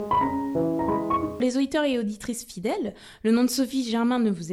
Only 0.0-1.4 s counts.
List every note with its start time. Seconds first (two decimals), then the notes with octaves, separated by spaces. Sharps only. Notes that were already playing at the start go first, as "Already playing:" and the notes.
Already playing: G#3
0.11 B5
0.21 C#4 A#5
0.55 E3
0.79 A#5
0.88 G#3 B5
1.10 C#6
1.21 D#4